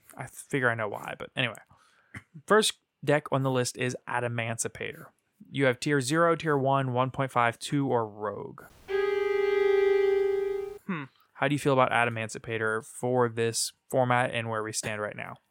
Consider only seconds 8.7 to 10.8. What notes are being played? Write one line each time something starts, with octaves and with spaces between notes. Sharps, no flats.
G4 G#4